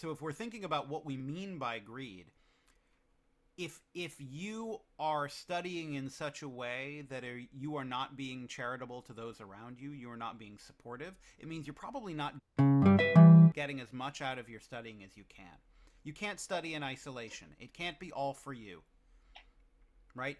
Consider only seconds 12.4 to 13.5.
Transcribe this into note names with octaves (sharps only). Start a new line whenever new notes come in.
C#3
G2 G3
B4 E5
E3 G3